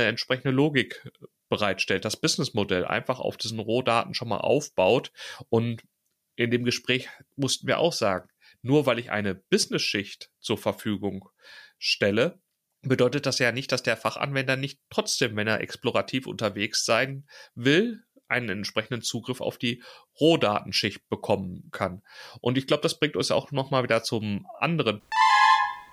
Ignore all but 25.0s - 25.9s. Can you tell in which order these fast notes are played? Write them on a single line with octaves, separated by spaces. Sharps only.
A5 B5 C6 A6 G#5